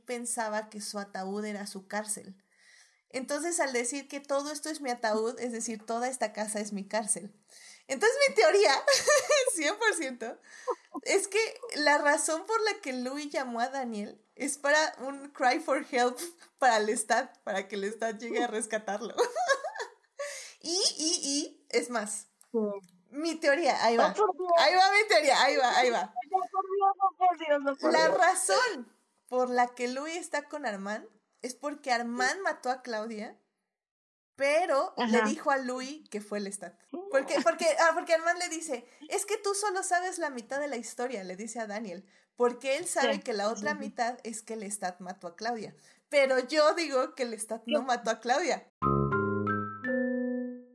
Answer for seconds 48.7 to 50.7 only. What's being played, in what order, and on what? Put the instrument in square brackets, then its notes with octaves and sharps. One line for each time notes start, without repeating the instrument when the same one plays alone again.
[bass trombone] C#2 [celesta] C6 D#6 E6
[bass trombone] G#2 [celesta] G4 C6 F6
[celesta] E6 G6
[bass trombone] B3 [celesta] C5 A6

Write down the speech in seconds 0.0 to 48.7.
pensaba que su ataúd era su cárcel. Entonces, al decir que todo esto es mi ataúd, es decir, toda esta casa es mi cárcel. Entonces, mi teoría, 100%, es que la razón por la que Louis llamó a Daniel es para un cry for help para el Estado, para que el Estado llegue a rescatarlo. y, y, y, es más, mi teoría, ahí va. Ahí va mi teoría, ahí va, ahí va. La razón por la que Louis está con Armand es porque Armand mató a Claudia pero le dijo a Louis que fue el Stat. Porque, porque, ah, porque Armand le dice, es que tú solo sabes la mitad de la historia, le dice a Daniel, porque él sabe que la otra mitad es que el Stat mató a Claudia. Pero yo digo que el Stat no mató a Claudia,